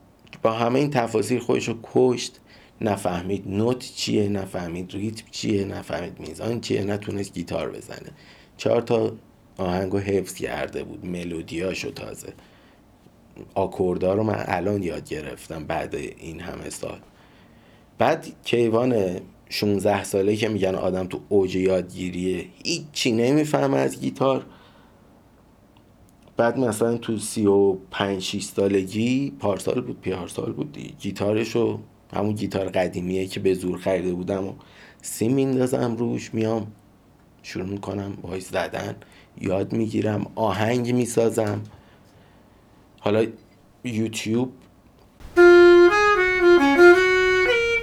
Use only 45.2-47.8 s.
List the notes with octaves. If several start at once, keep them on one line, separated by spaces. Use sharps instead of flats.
F4
G#4
F#4
F4
C#4
F4
F#4
B4
A#4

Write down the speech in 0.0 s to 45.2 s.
با همه این تفاصیل خودش رو کشت. نفهمید نوت چیه نفهمید ریتم چیه نفهمید میزان چیه نتونست گیتار بزنه. چهار تا آهنگو حفظ کرده بود ملودیاشو تازه. آکوردا رو من الان یاد گرفتم بعد این همه سال. بعد کیوان 16 ساله که میگن آدم تو اوج یادگیریه هیچی نمی‌فهمه از گیتار. بعد مثلا تو سی و پنج سالگی پارسال بود پیارسال بود دی. گیتارشو همون گیتار قدیمیه که به زور خریده بودم و سی میندازم روش میام شروع می‌کنم باهاش زدن یاد می‌گیرم آهنگ می‌سازم. حالا یوتیوب